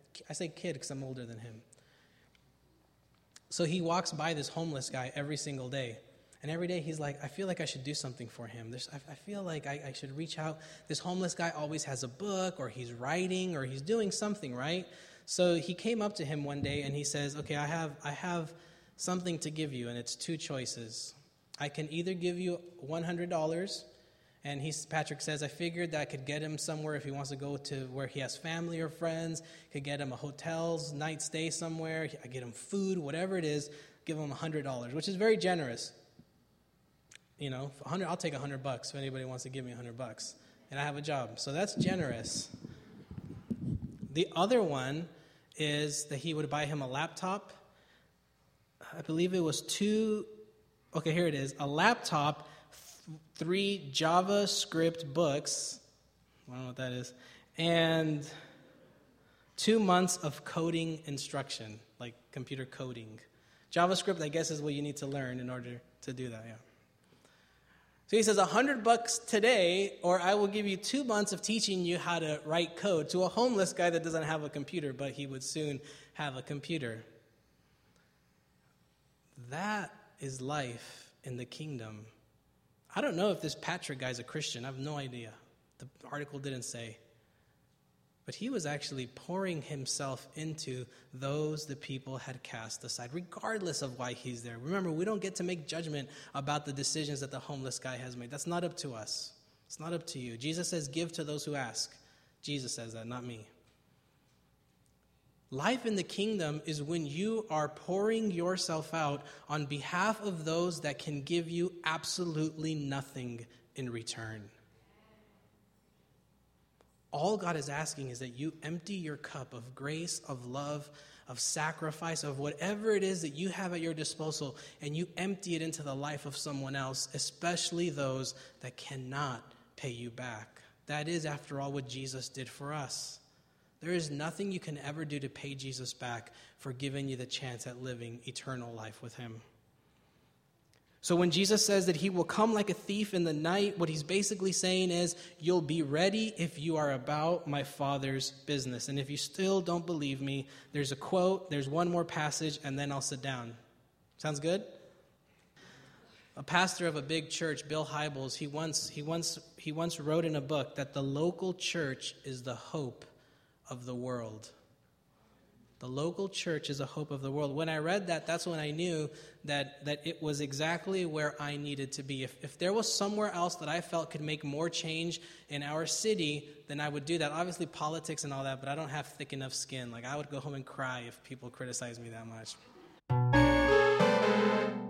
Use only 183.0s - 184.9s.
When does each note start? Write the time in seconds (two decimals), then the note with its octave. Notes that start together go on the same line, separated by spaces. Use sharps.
183.09 B2
183.33 A#1 D4 C#5 G#5 A#5 C#7
183.68 G#4 A4
183.99 G3 A3 B3 B4 C5 D5
184.22 G#3 A4 C5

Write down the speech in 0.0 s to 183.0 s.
I say kid because I'm older than him. So he walks by this homeless guy every single day. And every day he's like, I feel like I should do something for him. There's, I, I feel like I, I should reach out. This homeless guy always has a book, or he's writing, or he's doing something, right? So he came up to him one day and he says, Okay, I have, I have something to give you, and it's two choices. I can either give you $100, and he's, Patrick says, I figured that I could get him somewhere if he wants to go to where he has family or friends, could get him a hotel's night stay somewhere, I get him food, whatever it is. give them $100, which is very generous. You know, 100, I'll take 100 bucks if anybody wants to give me 100 bucks. And I have a job. So that's generous. The other one is that he would buy him a laptop. I believe it was two, okay, here it is a laptop, three JavaScript books. I don't know what that is. And two months of coding instruction, like computer coding. JavaScript, I guess, is what you need to learn in order to do that, yeah. So he says, a hundred bucks today, or I will give you two months of teaching you how to write code to a homeless guy that doesn't have a computer, but he would soon have a computer. That is life in the kingdom. I don't know if this Patrick guy's a Christian. I have no idea. The article didn't say. But he was actually pouring himself into those the people had cast aside, regardless of why he's there. Remember, we don't get to make judgment about the decisions that the homeless guy has made. That's not up to us. It's not up to you. Jesus says, Give to those who ask. Jesus says that, not me. Life in the kingdom is when you are pouring yourself out on behalf of those that can give you absolutely nothing in return. All God is asking is that you empty your cup of grace, of love, of sacrifice, of whatever it is that you have at your disposal, and you empty it into the life of someone else, especially those that cannot pay you back. That is, after all, what Jesus did for us. There is nothing you can ever do to pay Jesus back for giving you the chance at living eternal life with Him. So when Jesus says that he will come like a thief in the night, what he's basically saying is, You'll be ready if you are about my Father's business. And if you still don't believe me, there's a quote, there's one more passage, and then I'll sit down. Sounds good? A pastor of a big church, Bill Hybels, he once, he, once, he once wrote in a book that the local church is the hope of the world. The local church is a hope of the world. When I read that, that's when I knew that, that it was exactly where I needed to be. If, if there was somewhere else that I felt could make more change in our city, then I would do that. Obviously, politics and all that, but I don't have thick enough skin. Like, I would go home and cry if people criticize me that much.